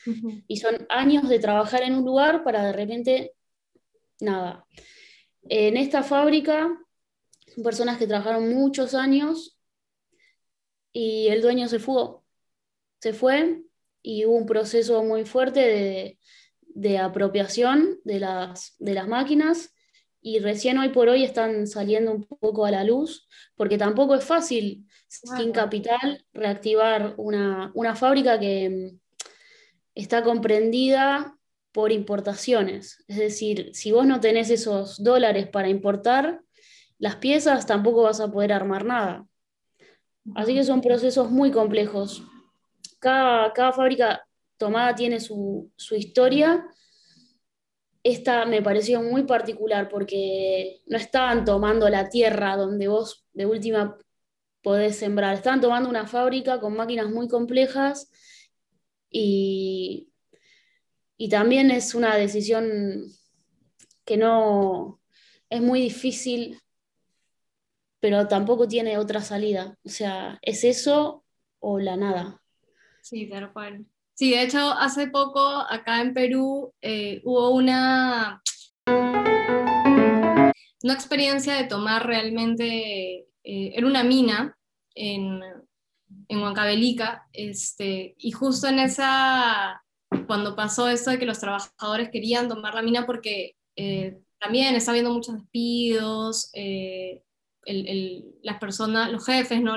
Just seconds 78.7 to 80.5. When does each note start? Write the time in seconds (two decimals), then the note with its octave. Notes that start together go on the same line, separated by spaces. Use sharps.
78.87 B3
79.14 G#4
79.26 A4
79.48 B3
79.67 A5
79.85 C#4
79.97 A3
80.23 E4
80.36 C#3